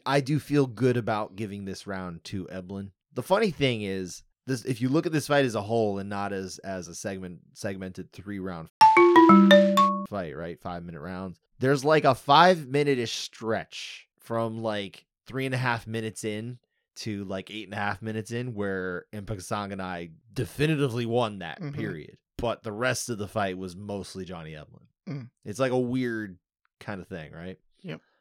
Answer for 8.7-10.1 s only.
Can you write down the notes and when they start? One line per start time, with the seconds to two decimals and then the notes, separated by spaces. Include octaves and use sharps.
8.81 A5
8.97 F4
9.16 E4
9.29 G3
9.51 D5
9.77 C#6